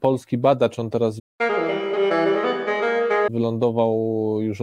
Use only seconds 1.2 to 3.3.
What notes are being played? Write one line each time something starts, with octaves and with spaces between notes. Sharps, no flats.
A#3
G#3
E3
G3
G#3
G3
E3
G3
G#3
B3
G#3
A#3
G#3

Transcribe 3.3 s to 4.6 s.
wylądował już